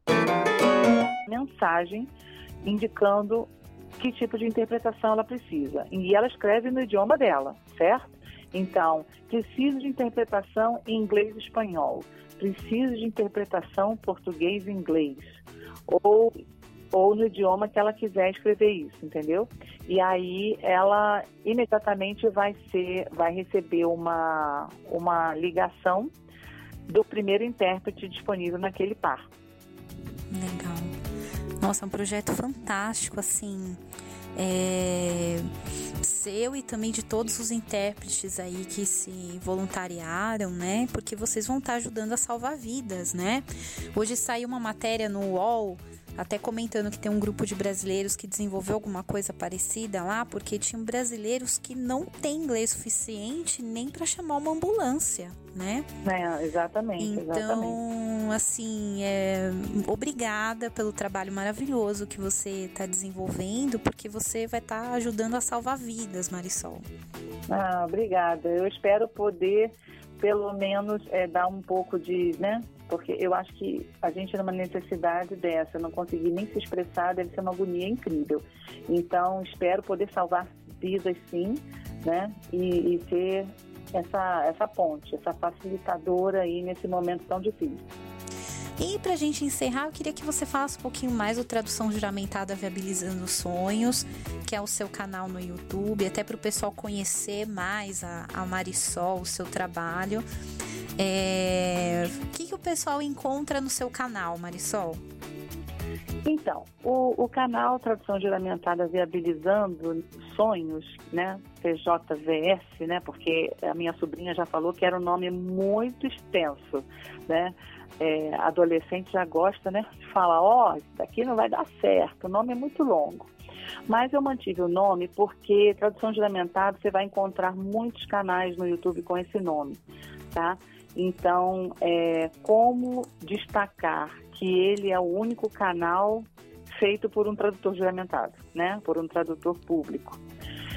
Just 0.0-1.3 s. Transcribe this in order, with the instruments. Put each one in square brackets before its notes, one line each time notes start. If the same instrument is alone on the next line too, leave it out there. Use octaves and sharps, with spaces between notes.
[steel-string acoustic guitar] F#2 E3 G#3 A3
E2 F3 G4
G3 G#4 A4
G3 B3 F#4 G#4 C#5
G2 A#3 C#5
F#5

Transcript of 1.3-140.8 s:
mensagem indicando que tipo de interpretação ela precisa. E ela escreve no idioma dela, certo? Então, preciso de interpretação em inglês e espanhol, preciso de interpretação português e inglês, ou, ou no idioma que ela quiser escrever isso, entendeu? E aí ela imediatamente vai ser, vai receber uma, uma ligação do primeiro intérprete disponível naquele par. Legal. Nossa, é um projeto fantástico, assim. É seu e também de todos os intérpretes aí que se voluntariaram, né? Porque vocês vão estar ajudando a salvar vidas, né? Hoje saiu uma matéria no UOL até comentando que tem um grupo de brasileiros que desenvolveu alguma coisa parecida lá, porque tinham brasileiros que não têm inglês suficiente nem para chamar uma ambulância, né? É, exatamente. Então, exatamente. assim, é, obrigada pelo trabalho maravilhoso que você está desenvolvendo, porque você vai estar tá ajudando a salvar vidas, Marisol. Ah, obrigada. Eu espero poder, pelo menos, é, dar um pouco de, né, porque eu acho que a gente numa necessidade dessa, não conseguir nem se expressar, deve ser uma agonia incrível. Então, espero poder salvar vidas sim, né? E, e ser essa, essa ponte, essa facilitadora aí nesse momento tão difícil. E para a gente encerrar, eu queria que você falasse um pouquinho mais do Tradução Juramentada Viabilizando Sonhos, que é o seu canal no YouTube, até para o pessoal conhecer mais a, a Marisol, o seu trabalho. É... O que, que o pessoal encontra no seu canal, Marisol? Então, o, o canal Tradução Juramentada Viabilizando Sonhos, né, TJVS, né, porque a minha sobrinha já falou que era um nome muito extenso, né, é, adolescente já gosta, né, de falar, ó, oh, isso daqui não vai dar certo, o nome é muito longo. Mas eu mantive o nome porque tradução juramentada você vai encontrar muitos canais no YouTube com esse nome, tá? Então, é, como destacar que ele é o único canal feito por um tradutor juramentado, né? Por um tradutor público.